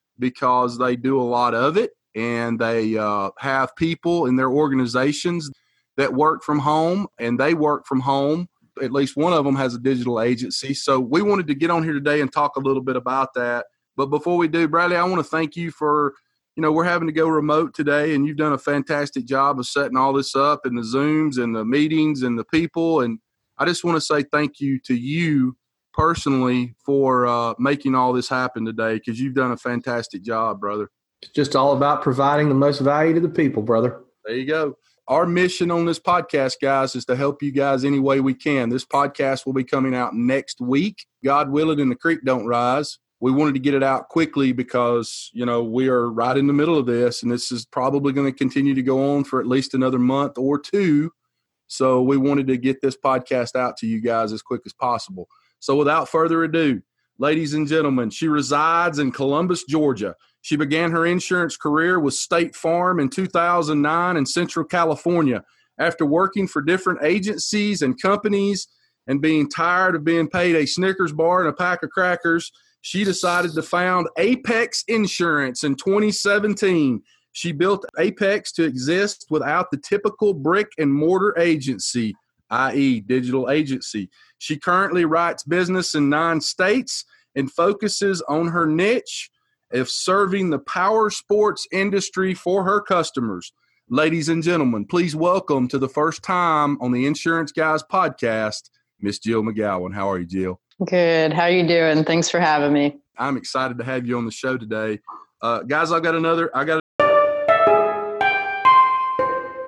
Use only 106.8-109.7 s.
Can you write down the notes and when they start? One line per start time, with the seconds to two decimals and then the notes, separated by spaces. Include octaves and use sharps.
107.00 D5
107.48 E5
107.67 G#4
108.21 G5
108.65 C6
109.19 C5